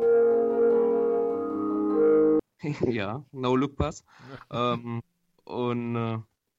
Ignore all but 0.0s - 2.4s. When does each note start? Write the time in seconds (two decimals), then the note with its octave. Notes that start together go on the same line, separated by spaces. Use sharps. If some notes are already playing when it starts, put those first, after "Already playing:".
Already playing: A#2 A#3 C4 G4
0.10 C#3
0.31 C#3
0.50 A#3
0.70 G3 C#4
0.90 C#3
1.10 C#3
1.30 G#2
1.50 G#2
1.70 G#3
1.89 D#3 C4
2.09 G#2